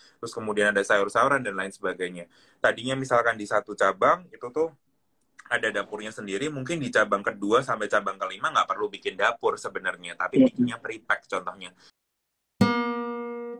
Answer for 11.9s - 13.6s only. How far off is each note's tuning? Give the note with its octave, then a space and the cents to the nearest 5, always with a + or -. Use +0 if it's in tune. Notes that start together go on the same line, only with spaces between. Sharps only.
A#3 +35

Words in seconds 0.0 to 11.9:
terus kemudian ada sayur-sayuran dan lain sebagainya. Tadinya misalkan di satu cabang itu tuh ada dapurnya sendiri mungkin di cabang kedua sampai cabang kelima nggak perlu bikin dapur sebenarnya tapi iya. bikinnya prepack contohnya